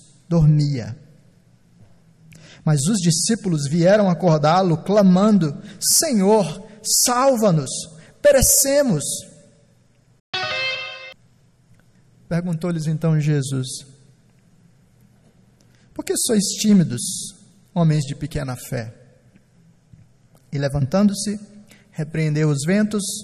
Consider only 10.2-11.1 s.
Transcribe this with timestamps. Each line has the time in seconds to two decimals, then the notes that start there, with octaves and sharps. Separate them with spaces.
10.34 F#4
10.43 D#5
10.51 C5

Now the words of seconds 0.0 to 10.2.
dormia. Mas os discípulos vieram acordá-lo, clamando: Senhor, salva-nos, perecemos.